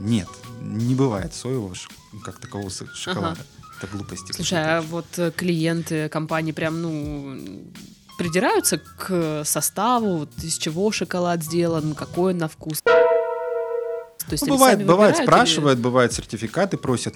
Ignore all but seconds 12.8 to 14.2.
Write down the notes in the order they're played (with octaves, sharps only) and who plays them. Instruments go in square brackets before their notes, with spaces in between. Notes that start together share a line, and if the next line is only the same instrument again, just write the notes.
[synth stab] A#4 B4 E5